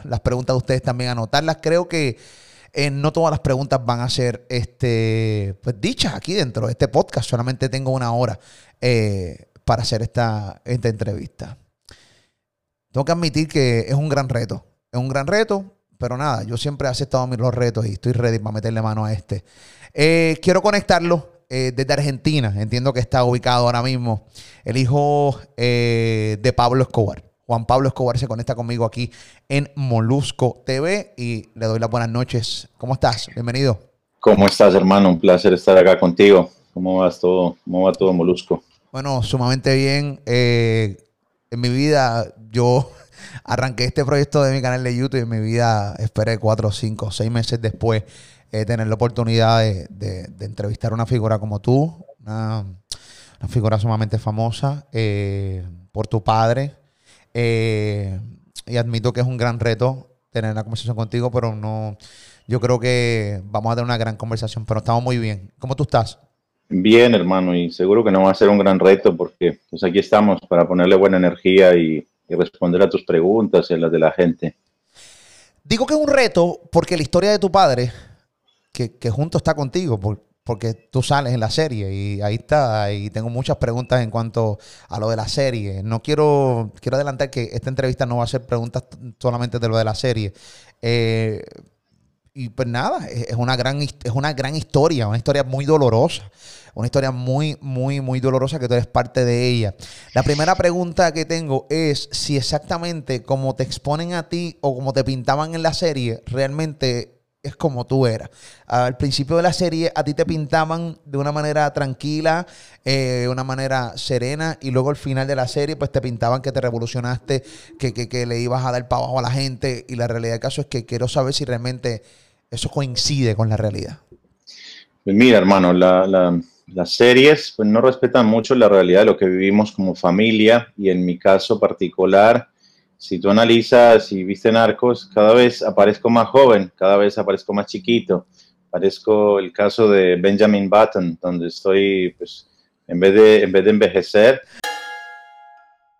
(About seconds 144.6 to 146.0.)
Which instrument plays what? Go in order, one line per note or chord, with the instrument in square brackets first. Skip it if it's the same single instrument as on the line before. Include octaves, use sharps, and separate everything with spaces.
[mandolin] F5 G#5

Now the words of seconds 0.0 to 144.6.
las preguntas de ustedes también anotarlas. Creo que eh, no todas las preguntas van a ser este, pues, dichas aquí dentro de este podcast. Solamente tengo una hora para hacer esta, esta entrevista. Tengo que admitir que es un gran reto. Es un gran reto, pero nada, yo siempre he aceptado los retos y estoy ready para meterle mano a este. Eh, quiero conectarlo eh, desde Argentina. Entiendo que está ubicado ahora mismo el hijo eh, de Pablo Escobar. Juan Pablo Escobar se conecta conmigo aquí en Molusco TV y le doy las buenas noches. ¿Cómo estás? Bienvenido. ¿Cómo estás, hermano? Un placer estar acá contigo. ¿Cómo vas todo? ¿Cómo va todo Molusco? Bueno, sumamente bien en mi vida yo arranqué este proyecto de mi canal de YouTube y en mi vida esperé cuatro, cinco, seis meses después eh, tener la oportunidad de, entrevistar a una figura como tú, una, figura sumamente famosa eh, por tu padre. Eh, y admito que es un gran reto tener una conversación contigo, pero no, yo creo que vamos a tener una gran conversación, pero estamos muy bien. ¿Cómo tú estás? Bien, hermano, y seguro que no va a ser un gran reto porque pues aquí estamos para ponerle buena energía y, responder a tus preguntas y a las de la gente. Digo que es un reto porque la historia de tu padre, que, junto está contigo, porque tú sales en la serie y ahí está, y tengo muchas preguntas en cuanto a lo de la serie. No quiero, quiero adelantar que esta entrevista no va a ser preguntas solamente de lo de la serie. Eh, y pues nada, es una gran, es una gran historia, una historia muy dolorosa una historia muy, muy, muy dolorosa que tú eres parte de ella. La primera pregunta que tengo es si exactamente como te exponen a ti o como te pintaban en la serie, realmente es como tú eras. Al principio de la serie a ti te pintaban de una manera tranquila, de eh, una manera serena, y luego al final de la serie pues te pintaban que te revolucionaste, que, que, le ibas a dar para abajo a la gente, y la realidad del caso es que quiero saber si realmente eso coincide con la realidad. Pues mira, hermano, la, las series pues, no respetan mucho la realidad de lo que vivimos como familia y en mi caso particular, si tú analizas y viste Narcos, cada vez aparezco más joven, cada vez aparezco más chiquito. Parezco el caso de Benjamin Button, donde estoy, pues, en vez de, en vez de envejecer,